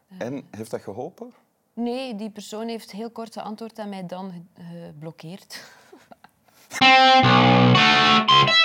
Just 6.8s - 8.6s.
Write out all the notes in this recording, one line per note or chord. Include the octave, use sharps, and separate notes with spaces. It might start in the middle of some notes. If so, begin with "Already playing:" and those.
C4
B1
A3 F#4
C#2 C6
E5